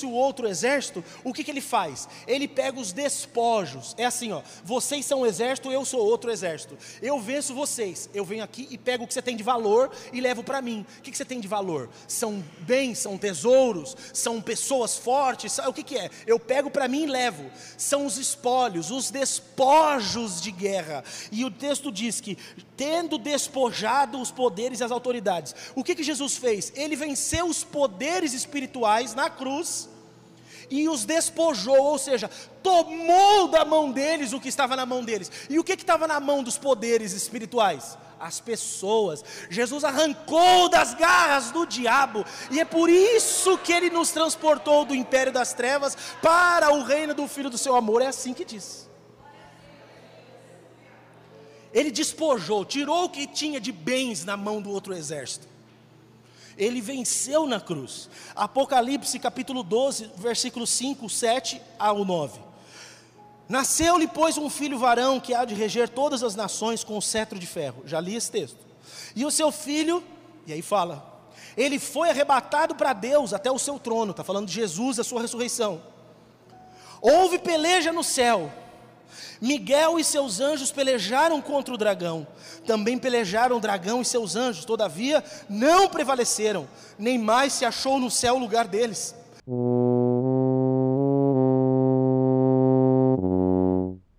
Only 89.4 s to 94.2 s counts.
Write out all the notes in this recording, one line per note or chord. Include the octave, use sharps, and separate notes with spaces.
B2
C3
C#3
C3
F#2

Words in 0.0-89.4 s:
o outro exército, o que, que ele faz? Ele pega os despojos. É assim, ó. Vocês são um exército, eu sou outro exército. Eu venço vocês. Eu venho aqui e pego o que você tem de valor e levo para mim. O que, que você tem de valor? São bens, são tesouros, são pessoas fortes. O que, que é? Eu pego para mim e levo. São os espólios, os despojos de guerra. E o texto diz que tendo despojado os poderes e as autoridades. O que, que Jesus fez? Ele venceu os poderes espirituais na cruz e os despojou, ou seja, tomou da mão deles o que estava na mão deles. E o que estava na mão dos poderes espirituais? As pessoas. Jesus arrancou das garras do diabo, e é por isso que ele nos transportou do império das trevas para o reino do Filho do seu amor. É assim que diz. Ele despojou, tirou o que tinha de bens na mão do outro exército. Ele venceu na cruz. Apocalipse capítulo 12, versículos 5, 7 ao 9. Nasceu-lhe, pois, um filho varão que há de reger todas as nações com o cetro de ferro. Já li esse texto. E o seu filho, e aí fala, ele foi arrebatado para Deus até o seu trono. Está falando de Jesus, a sua ressurreição. Houve peleja no céu. Miguel e seus anjos pelejaram contra o dragão. Também pelejaram o dragão e seus anjos, todavia não prevaleceram, nem mais se achou no céu o lugar deles.